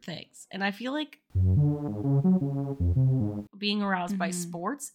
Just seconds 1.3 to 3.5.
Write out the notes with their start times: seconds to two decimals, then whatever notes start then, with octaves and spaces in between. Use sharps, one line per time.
1.35 F#2
1.57 D3
1.88 G#2
2.04 C#3
2.24 F#3
2.41 C#3
2.80 F2
2.96 C3
3.20 G#2